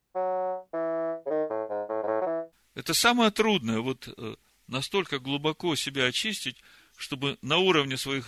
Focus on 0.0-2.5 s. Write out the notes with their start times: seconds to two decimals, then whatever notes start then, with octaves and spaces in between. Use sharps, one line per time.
0.15 F#3
0.73 E3
1.26 C#3
1.30 D#3
1.50 A2
1.69 G#2
1.89 A2
2.03 G#2
2.07 A2
2.21 F#3
2.26 E3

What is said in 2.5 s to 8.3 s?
Это самое трудное, вот э, настолько глубоко себя очистить, чтобы на уровне своих